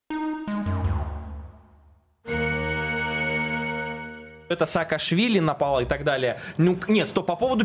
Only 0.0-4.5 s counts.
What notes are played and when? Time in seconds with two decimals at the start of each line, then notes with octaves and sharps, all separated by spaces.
0.10 D#4
0.48 G#3
0.66 F#2
0.84 D2
2.26 D#2 A#3 A#4 F#6 C#7